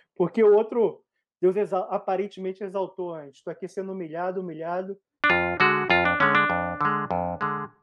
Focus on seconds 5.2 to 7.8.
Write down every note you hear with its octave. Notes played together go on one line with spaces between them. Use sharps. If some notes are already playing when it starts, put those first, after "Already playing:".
D4
F2 F4
D3 G#3 F#4
F2 F4
D4
D3 G#3 C#4
D4
F2
D3 G#3
F2
D3 G#3